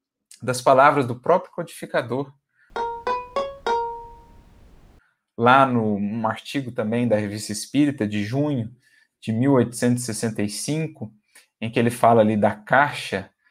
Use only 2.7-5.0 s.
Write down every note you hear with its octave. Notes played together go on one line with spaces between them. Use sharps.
A#4
B4
C#5
A#4